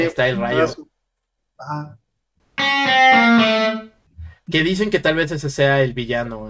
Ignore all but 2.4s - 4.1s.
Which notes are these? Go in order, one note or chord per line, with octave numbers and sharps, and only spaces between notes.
C#4
C4
A#3
A3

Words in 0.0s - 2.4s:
Está el rayo. Ajá.